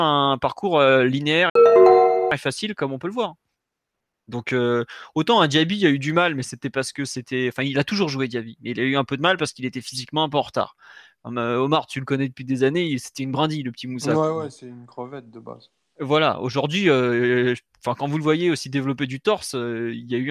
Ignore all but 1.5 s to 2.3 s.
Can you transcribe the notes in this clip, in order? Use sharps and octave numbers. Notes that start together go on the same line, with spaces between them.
A#4
E5
F#4
F#5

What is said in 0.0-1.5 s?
un parcours euh, linéaire